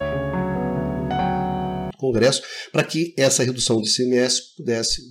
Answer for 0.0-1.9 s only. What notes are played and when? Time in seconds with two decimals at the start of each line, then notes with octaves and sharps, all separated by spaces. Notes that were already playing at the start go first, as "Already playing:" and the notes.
Already playing: D2 C#5
0.12 C#3
0.33 F#3
0.55 B3
0.77 D2
0.98 C#3
1.11 F#5
1.19 F#3 G5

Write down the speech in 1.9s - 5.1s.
do Congresso para que essa redução do ICMS pudesse